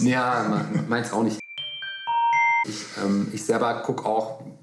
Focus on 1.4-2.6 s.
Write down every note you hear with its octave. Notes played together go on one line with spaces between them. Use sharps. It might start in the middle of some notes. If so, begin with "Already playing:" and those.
Already playing: D7
G7
G6
A#5
C7